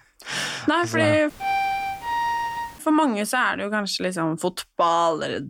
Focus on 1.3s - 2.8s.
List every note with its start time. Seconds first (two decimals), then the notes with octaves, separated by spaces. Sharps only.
1.42 G5
2.04 A#5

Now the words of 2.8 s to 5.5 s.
for mange så er det jo kanskje liksom fotball eller